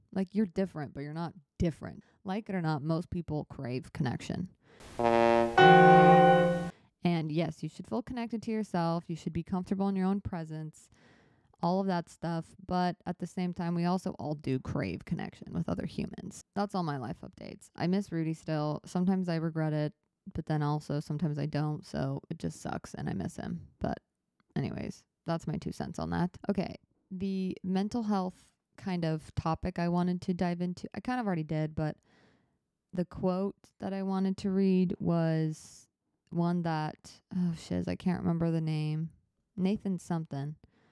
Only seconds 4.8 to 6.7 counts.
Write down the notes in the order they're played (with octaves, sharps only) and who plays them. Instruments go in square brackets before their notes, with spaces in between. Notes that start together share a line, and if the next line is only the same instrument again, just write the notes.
[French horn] A#2
[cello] D#3 F3 [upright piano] F#4 [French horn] C5 [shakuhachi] G5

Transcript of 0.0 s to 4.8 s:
Like you're different, but you're not different. Like it or not, most people crave connection.